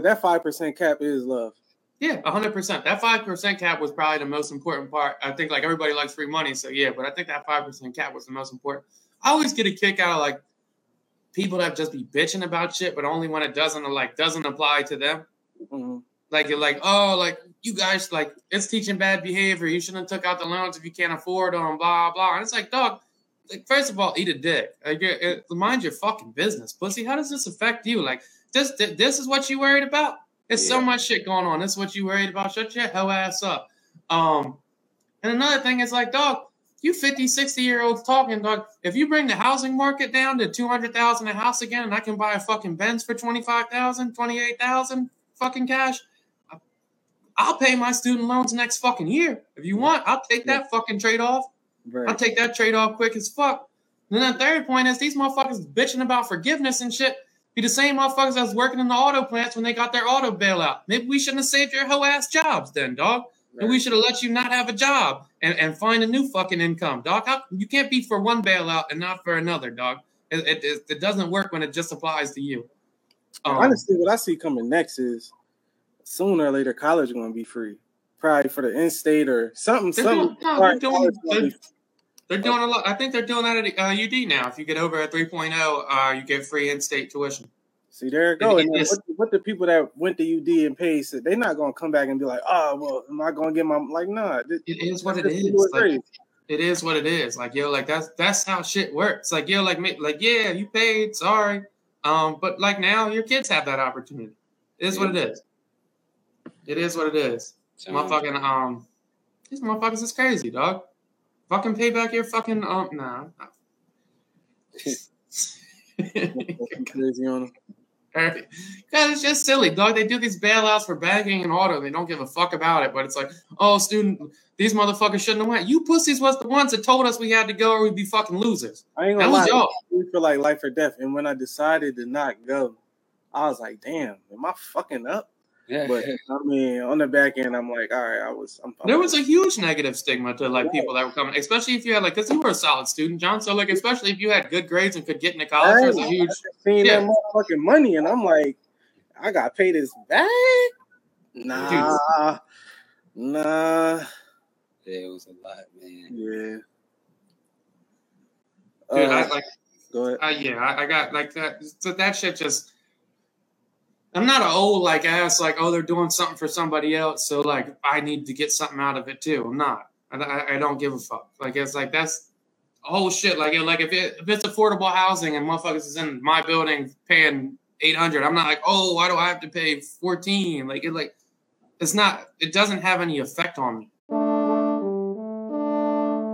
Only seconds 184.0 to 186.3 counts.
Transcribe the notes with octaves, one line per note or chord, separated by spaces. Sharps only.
A3 D4
A3
G3
A3
A3 D4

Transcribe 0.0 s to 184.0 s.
That five percent cap is love. Yeah, hundred percent. That five percent cap was probably the most important part. I think like everybody likes free money, so yeah. But I think that five percent cap was the most important. I always get a kick out of like people that just be bitching about shit, but only when it doesn't like doesn't apply to them. Mm-hmm. Like you're like, oh, like you guys like it's teaching bad behavior. You shouldn't have took out the loans if you can't afford them. Blah blah. And it's like, dog. Like, first of all, eat a dick. Like, it, it, mind your fucking business, pussy. How does this affect you? Like, this this is what you worried about. There's yeah. so much shit going on. This is what you worried about. Shut your hell ass up. Um, and another thing is like, dog, you 50, 60 year olds talking, dog. If you bring the housing market down to 200,000 a house again and I can buy a fucking Benz for 25,000, 28,000 fucking cash, I'll pay my student loans next fucking year. If you want, I'll take that fucking trade off. Right. I'll take that trade off quick as fuck. And then the third point is these motherfuckers bitching about forgiveness and shit be the same motherfuckers that was working in the auto plants when they got their auto bailout. Maybe we shouldn't have saved your whole ass jobs then, dog. Right. we should have let you not have a job and, and find a new fucking income, dog. How, you can't be for one bailout and not for another, dog. It, it, it doesn't work when it just applies to you. Um, Honestly, what I see coming next is sooner or later college going to be free, probably for the in-state or something. They're something. Doing, no, they're, doing, they're, they're, doing a lot. I think they're doing that at uh, UD now. If you get over a 3.0, uh, you get free in-state tuition. See, there you go. And what, what, the people that went to UD and paid said, they're not going to come back and be like, oh, well, am I going to get my like? Nah, this, it is what it is. Like, it is what it is. Like yo, like that's that's how shit works. Like yo, like me like yeah, you paid, sorry, um, but like now your kids have that opportunity. It is yeah. what it is. It is what it is. Motherfucking um, these motherfuckers is crazy, dog. Fucking pay back your fucking um, nah. crazy on them. Because it's just silly, dog. They do these bailouts for banking and auto. They don't give a fuck about it. But it's like, oh, student, these motherfuckers shouldn't have went. You pussies was the ones that told us we had to go or we'd be fucking losers. I ain't gonna that lie. We feel like life or death. And when I decided to not go, I was like, damn, am I fucking up? Yeah. But I mean, on the back end, I'm like, all right, I was. I'm, there was a huge negative stigma to like people that were coming, especially if you had like, because you were a solid student, John. So like, especially if you had good grades and could get into college, there's a huge. Seeing yeah. that motherfucking money, and I'm like, I got paid this back. Nah, Dude. nah. Yeah, it was a lot, man. Yeah. Dude, uh, I like. Go ahead. Uh, yeah, I, I got like that. So that shit just I'm not an old like ass like oh they're doing something for somebody else so like I need to get something out of it too. I'm not. I, I don't give a fuck. Like it's like that's whole shit. Like like if it if it's affordable housing and motherfuckers is in my building paying eight hundred, I'm not like oh why do I have to pay fourteen? Like it like it's not. It doesn't have any effect on me.